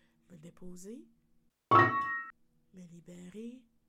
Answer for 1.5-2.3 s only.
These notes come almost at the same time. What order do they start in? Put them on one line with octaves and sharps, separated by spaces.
C#6 E6 A#6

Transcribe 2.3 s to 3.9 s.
me libérer,